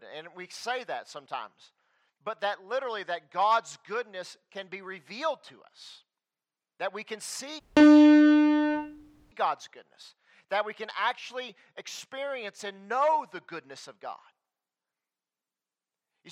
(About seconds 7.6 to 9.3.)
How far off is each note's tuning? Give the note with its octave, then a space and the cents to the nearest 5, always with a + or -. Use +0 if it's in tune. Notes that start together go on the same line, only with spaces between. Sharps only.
D4 +35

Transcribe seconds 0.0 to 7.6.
and we say that sometimes, but that literally that God's goodness can be revealed to us that we can see